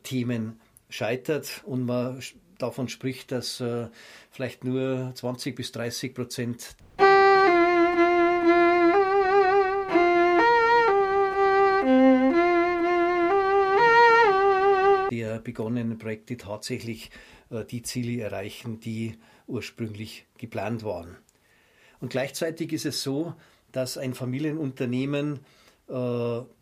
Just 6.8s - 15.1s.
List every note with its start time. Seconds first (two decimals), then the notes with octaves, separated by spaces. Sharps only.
6.99 G4
7.47 F4
7.96 F4
8.45 F4
8.94 G4
9.90 F4
10.39 A#4
10.88 G4
11.36 G4
11.85 C4
12.33 F4
12.83 F4
13.30 G4
13.79 A#4
14.28 G4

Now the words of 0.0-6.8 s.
Themen scheitert und man davon spricht, dass äh, vielleicht nur 20 bis 30 Prozent